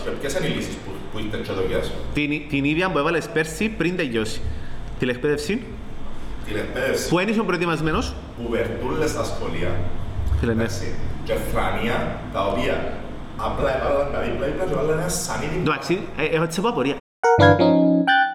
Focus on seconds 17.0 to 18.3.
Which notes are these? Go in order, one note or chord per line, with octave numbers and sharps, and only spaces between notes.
A#4 F#5
G1 E3 D4 B4 F5 G#6
F3 C#4 D#4
G5 F#6 G6 A6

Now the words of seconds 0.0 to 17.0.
Και ποιες είναι οι λύσεις που, που είστε και δοκιές. Την, την ίδια που έβαλες πέρσι πριν τελειώσει. Τηλεκπαίδευση, Τηλεκπαίδευση, που ένιωσε ο προετοιμασμένος. κουβερτούλες στα σχολεία, Φίλε, ναι. εντάξει, και φρανία, τα οποία απλά έβαλαν τα δίπλα-δίπλα και έβαλαν ένα σανίδι Εντάξει, ε, έχω έτσι από απορία.